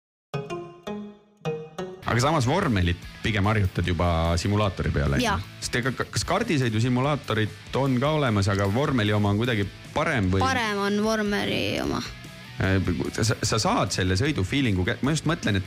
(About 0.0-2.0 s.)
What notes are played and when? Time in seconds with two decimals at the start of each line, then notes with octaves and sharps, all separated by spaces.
0.34 C#3
0.50 F4
0.87 G#3
1.45 D#3
1.79 F#3